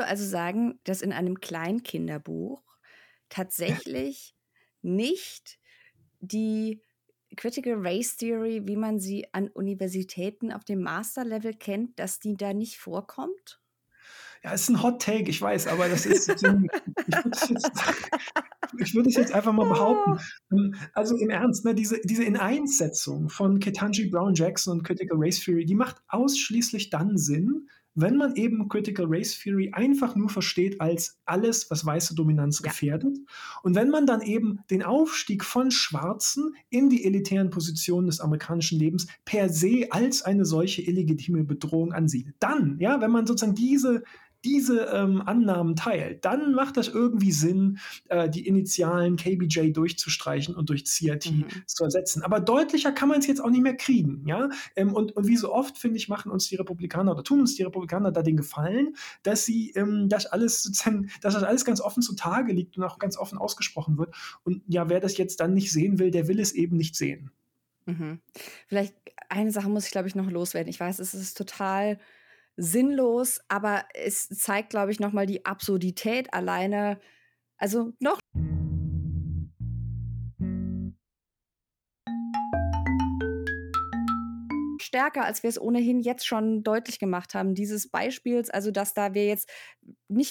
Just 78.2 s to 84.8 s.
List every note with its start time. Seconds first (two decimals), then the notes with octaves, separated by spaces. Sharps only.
78.35 F1 E2 A#2 D#3
79.60 A#1
80.39 F1 F#3 A#3
82.07 A#3
82.34 G#5
82.53 E2
82.73 A5
82.86 C4
83.00 A5
83.21 A4
83.47 G#6
83.74 E6
83.93 A#3
84.08 E6
84.50 D4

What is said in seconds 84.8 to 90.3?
stärker, als wir es ohnehin jetzt schon deutlich gemacht haben, dieses Beispiels, also dass da wir jetzt nicht